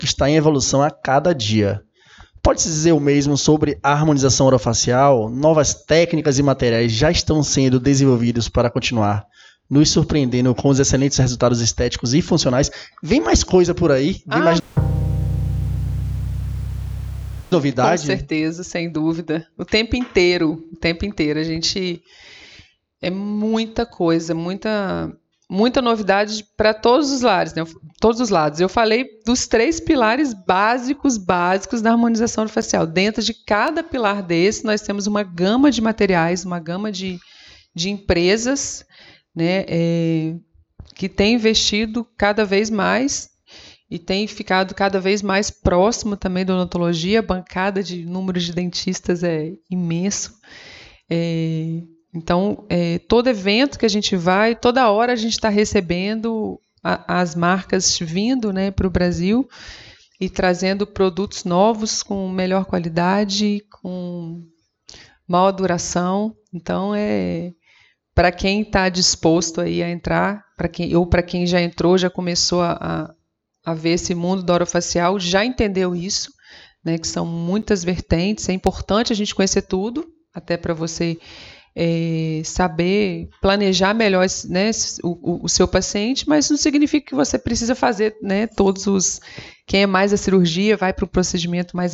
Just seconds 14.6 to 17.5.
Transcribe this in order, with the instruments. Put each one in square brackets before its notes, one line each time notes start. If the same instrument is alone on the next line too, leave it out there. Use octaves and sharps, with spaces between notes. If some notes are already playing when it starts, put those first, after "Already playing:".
[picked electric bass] C2 G2 C3 D#3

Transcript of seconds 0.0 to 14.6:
que está em evolução a cada dia. Pode-se dizer o mesmo sobre a harmonização orofacial? Novas técnicas e materiais já estão sendo desenvolvidos para continuar nos surpreendendo com os excelentes resultados estéticos e funcionais. Vem mais coisa por aí? Vem ah, mais